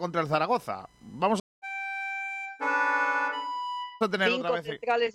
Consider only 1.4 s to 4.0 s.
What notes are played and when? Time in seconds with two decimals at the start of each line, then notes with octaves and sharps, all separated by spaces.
1.63 G5
2.61 C#4 D4 A4 B4
3.32 B5